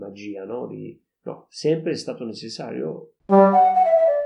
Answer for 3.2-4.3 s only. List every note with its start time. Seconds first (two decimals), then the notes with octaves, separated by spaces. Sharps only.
3.31 G3 D5
3.52 F#5
3.75 F#5
3.85 E5
3.96 E5
4.07 D5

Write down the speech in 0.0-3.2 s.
magia, no? Di, no? sempre è stato necessario